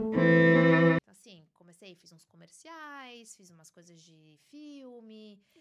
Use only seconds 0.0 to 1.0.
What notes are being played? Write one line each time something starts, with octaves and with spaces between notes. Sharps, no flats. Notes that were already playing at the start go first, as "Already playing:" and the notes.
Already playing: A3
E3 C4
C4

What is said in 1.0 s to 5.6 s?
Então, assim, comecei, fiz uns comerciais, fiz umas coisas de filme,